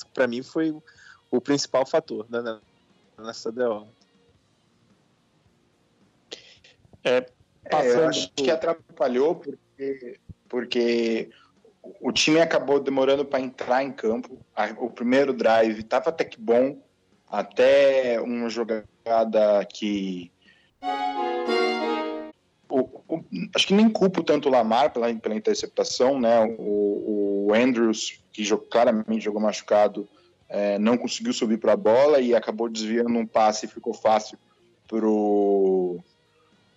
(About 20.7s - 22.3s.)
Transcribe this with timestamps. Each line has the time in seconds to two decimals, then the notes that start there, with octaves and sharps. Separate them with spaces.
20.82 C#4 G#4 F#5
21.14 B3 F4 G#4
21.47 A#3 D#4 F#4 F5
21.79 A#3 D#4 G#4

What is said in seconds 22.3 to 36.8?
o, o, acho que nem culpo tanto o Lamar pela, pela interceptação, né? O, o Andrews, que jogou, claramente jogou machucado, é, não conseguiu subir para a bola e acabou desviando um passe e ficou fácil pro